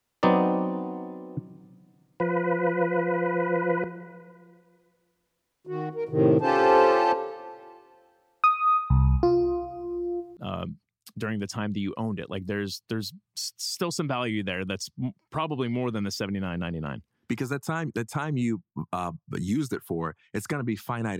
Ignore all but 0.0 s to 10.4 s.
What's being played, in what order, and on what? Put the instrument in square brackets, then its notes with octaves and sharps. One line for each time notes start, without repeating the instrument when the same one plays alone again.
[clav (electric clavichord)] F#3 B3 C4 D#4 D5
[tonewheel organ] F3 B4
[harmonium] D#3 F#4
A#4
A2 C3 D#3
C#4 F4 G4 A4 C5 A5
[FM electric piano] D#6
C2
F4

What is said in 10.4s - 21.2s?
um, during the time that you owned it. Like, there's there's still some value there that's m- probably more than the seventy nine ninety nine. because that time the time you uh, used it for, it's going to be finite